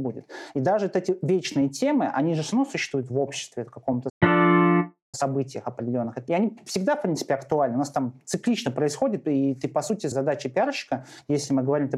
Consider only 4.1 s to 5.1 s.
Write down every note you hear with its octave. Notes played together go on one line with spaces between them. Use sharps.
F3 D4 F4 A4 D5